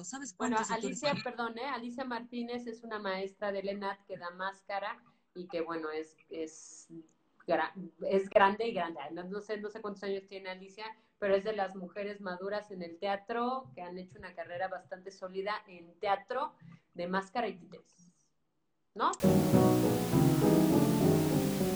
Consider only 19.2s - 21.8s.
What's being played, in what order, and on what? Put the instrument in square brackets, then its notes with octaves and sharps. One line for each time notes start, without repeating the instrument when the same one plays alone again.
[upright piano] G2 D#3 F#3 A#3 C#4
B2 F#3 B3 D#4 F#4
A#2 F3 G#3 B3
C#2 C3 D#3
E3 G3 B3 D#4 G#4
C#3 F3 A3 D4
F#2 D#3 G#3
D3 G3 C4
F#3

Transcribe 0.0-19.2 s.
¿Sabes Bueno, Alicia, perdón, ¿eh? Alicia Martínez es una maestra de Lenat que da máscara y que, bueno, es, es, es grande y grande. No, sé, no sé cuántos años tiene Alicia, pero es de las mujeres maduras en el teatro que han hecho una carrera bastante sólida en teatro de máscara y títeres. ¿No?